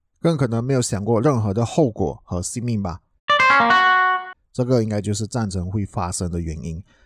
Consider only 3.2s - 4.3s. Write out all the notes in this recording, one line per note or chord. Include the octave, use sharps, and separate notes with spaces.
D5
C5
C#4
A#3
F#4